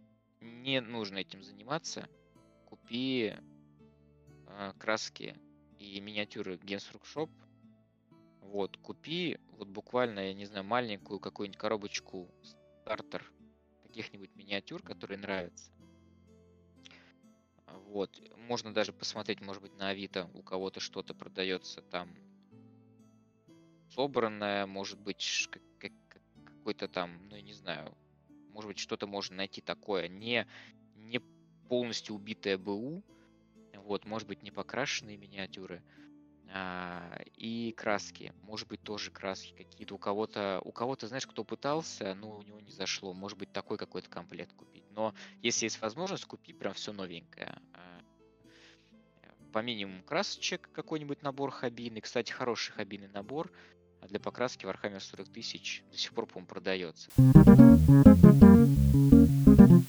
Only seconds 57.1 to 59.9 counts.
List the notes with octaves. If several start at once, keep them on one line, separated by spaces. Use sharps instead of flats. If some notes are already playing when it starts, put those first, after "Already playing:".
C3
C2 D#3 G3
G3 A#3
C3
A#3 C#4
D#2
C#3
F2 G#3 C4
C#3 F3 G#3
F2 G3 A#3
C#3
C#2
C#3
D#2 A#3 C#4
C#3
C#2 G#3 C4
G3 A#3
C3
F3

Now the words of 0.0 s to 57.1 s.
Не нужно этим заниматься. Купи краски и миниатюры Shop. Вот, купи вот буквально, я не знаю, маленькую какую-нибудь коробочку стартер каких-нибудь миниатюр, которые нравятся. Вот, можно даже посмотреть, может быть, на Авито у кого-то что-то продается там собранное, может быть, какой-то там, ну, я не знаю, может быть, что-то можно найти такое, не, не полностью убитое БУ, вот, может быть, не покрашенные миниатюры. А, и краски. Может быть, тоже краски какие-то. У кого-то, у кого-то, знаешь, кто пытался, но у него не зашло. Может быть, такой какой-то комплект купить. Но если есть возможность, купи прям все новенькое. А, по минимуму красочек какой-нибудь набор хабины. Кстати, хороший хабинный набор для покраски Warhammer 40 тысяч до сих пор, по-моему, продается.